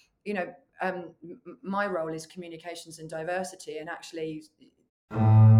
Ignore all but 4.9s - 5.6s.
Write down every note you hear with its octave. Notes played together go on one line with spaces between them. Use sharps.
A2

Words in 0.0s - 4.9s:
you know um, my role is communications and diversity and actually